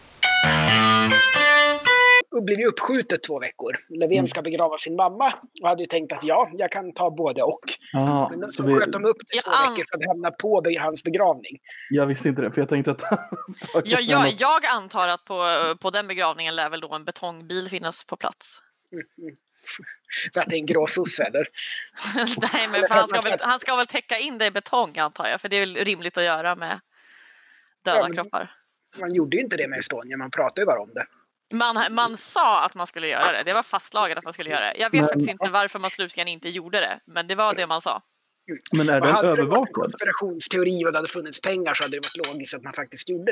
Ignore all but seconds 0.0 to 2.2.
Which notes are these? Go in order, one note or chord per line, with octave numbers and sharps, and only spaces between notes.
F#5
D#2
A2
C5
D4
B4